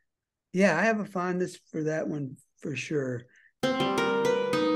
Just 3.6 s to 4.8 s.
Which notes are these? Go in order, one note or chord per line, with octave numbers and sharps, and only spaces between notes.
C4
G3
A#4
B4
D#4